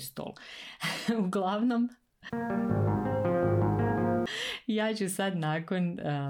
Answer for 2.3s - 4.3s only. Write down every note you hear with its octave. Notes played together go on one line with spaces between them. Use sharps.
A#3
G3
G#1
G#2
C4
F3
G#1
G#2
A#3
F3